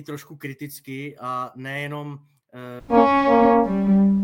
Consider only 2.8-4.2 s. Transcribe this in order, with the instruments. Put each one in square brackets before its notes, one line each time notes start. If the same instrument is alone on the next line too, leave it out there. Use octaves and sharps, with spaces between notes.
[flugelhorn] A#3 [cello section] C#4
[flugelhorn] A#3
[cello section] G3